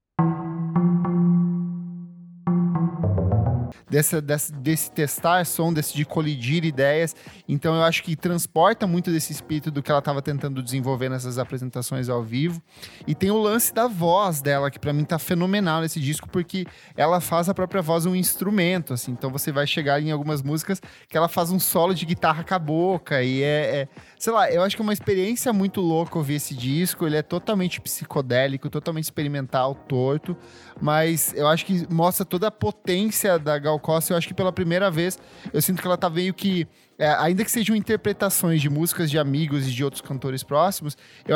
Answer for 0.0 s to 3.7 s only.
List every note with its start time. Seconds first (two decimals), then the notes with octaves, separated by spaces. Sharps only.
0.19 E3
0.76 F3
1.05 F3
2.47 F3
2.75 E3
3.03 G2
3.18 F2
3.32 A2
3.46 B2